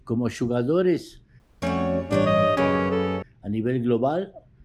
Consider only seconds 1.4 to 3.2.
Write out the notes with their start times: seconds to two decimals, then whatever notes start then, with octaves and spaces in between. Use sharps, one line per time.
1.62 F2 G3 A3 C#4 F#4 C#5
2.11 A1 G2 G3 D4 D#4 C#5
2.26 D#5
2.57 F#2 C#3 A#3 C#4 G4 B4 G#5
2.91 A4